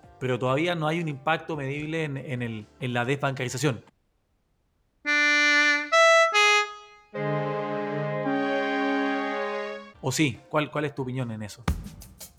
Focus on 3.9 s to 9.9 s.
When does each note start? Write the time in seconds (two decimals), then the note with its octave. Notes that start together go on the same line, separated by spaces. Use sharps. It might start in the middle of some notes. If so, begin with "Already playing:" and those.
5.07 D4
5.93 E5
6.34 G#4
7.15 D3 G#3 C5
8.25 C#4 C#5 G5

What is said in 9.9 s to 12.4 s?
¿O sí? ¿Cuál, ¿Cuál es tu opinión en eso?